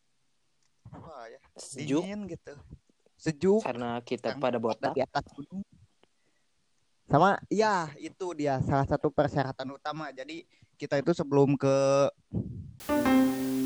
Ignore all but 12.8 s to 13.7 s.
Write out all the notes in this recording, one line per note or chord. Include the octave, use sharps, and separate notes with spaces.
D4
B2
C3 C4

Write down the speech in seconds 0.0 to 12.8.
apa ya sejuk dingin gitu sejuk karena kita pada botak di atas gunung Sama ya itu dia salah satu persyaratan utama. Jadi kita itu sebelum ke